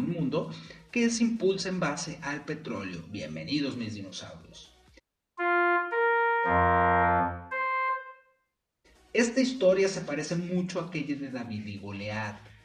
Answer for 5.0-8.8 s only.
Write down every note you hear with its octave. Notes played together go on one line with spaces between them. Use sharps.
F4
A#4
F2 F3
C5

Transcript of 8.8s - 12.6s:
Esta historia se parece mucho a aquella de David y Goliat.